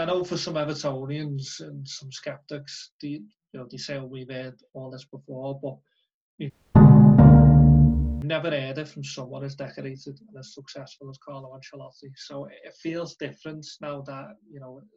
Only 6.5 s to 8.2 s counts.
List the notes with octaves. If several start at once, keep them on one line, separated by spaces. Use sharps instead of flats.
B2 D3 G#3
C#2 D3 A#3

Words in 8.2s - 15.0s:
never heard it from someone as decorated and as successful as Carlo Ancelotti. So it feels different now that you know